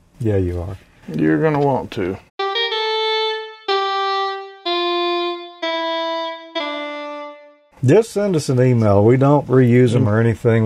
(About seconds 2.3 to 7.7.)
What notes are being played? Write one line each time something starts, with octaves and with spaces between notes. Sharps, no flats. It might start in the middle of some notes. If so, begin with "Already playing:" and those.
G4
A#4
A4
G4
F4
E4
E4
D4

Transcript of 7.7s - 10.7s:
Just send us an email. We don't reuse them or anything.